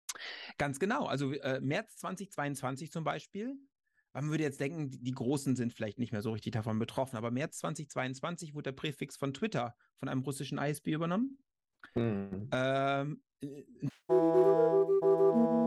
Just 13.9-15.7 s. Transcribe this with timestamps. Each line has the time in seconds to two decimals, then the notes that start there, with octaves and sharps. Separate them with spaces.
14.10 E3 F#4
14.21 E4
14.33 F#4
14.44 G4
14.56 A#4
14.71 G4
14.88 G4
15.02 E3 G4
15.18 G4
15.34 A#3
15.49 A#3